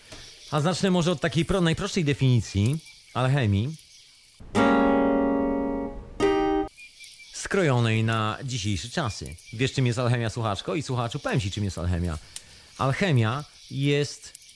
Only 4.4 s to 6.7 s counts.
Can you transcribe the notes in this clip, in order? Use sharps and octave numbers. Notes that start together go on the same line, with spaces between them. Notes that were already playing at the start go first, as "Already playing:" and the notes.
G3 G#3 A#3 C#4
D#4 G4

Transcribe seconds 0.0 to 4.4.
A zacznę może od takiej najprostszej definicji alchemii,